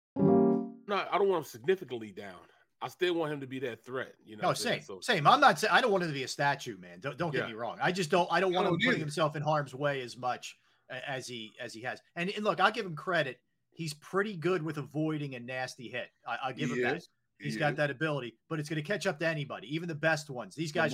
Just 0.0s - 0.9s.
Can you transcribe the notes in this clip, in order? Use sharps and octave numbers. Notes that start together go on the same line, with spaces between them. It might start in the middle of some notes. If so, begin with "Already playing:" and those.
E3 G3 A#3 C#4 G4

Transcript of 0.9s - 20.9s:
not, I don't want him significantly down. I still want him to be that threat. You know, No, what I'm saying? same, So- same. I'm not saying I don't want him to be a statue, man. Don't don't get Yeah. me wrong. I just don't. I don't I want him don't putting either. himself in harm's way as much as he as he has. And, and look, I'll give him credit. He's pretty good with avoiding a nasty hit. I, I'll give He him that. He's got that ability, but it's going to catch up to anybody, even the best ones. These guys